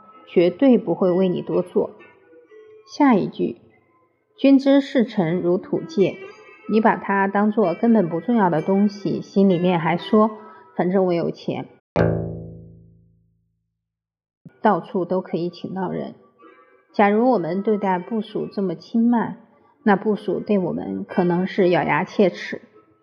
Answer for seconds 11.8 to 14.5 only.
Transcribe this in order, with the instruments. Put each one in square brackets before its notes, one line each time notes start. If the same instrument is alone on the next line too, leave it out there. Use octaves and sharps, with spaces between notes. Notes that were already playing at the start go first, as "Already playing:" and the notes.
[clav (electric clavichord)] A1 E2